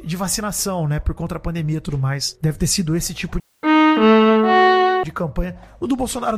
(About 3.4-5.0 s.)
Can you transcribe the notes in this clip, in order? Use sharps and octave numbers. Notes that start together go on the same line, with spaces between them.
D#4
A3
F#4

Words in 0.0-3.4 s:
de vacinação, né? Por contra a pandemia e tudo mais. Deve ter sido esse tipo